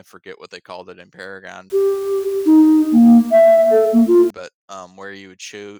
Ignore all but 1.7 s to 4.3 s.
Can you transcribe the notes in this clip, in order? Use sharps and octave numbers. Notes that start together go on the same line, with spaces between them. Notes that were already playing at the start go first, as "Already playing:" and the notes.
G4
D#4
A#3
E5
A4
A#3
F4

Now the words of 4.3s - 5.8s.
but um, where you would cho-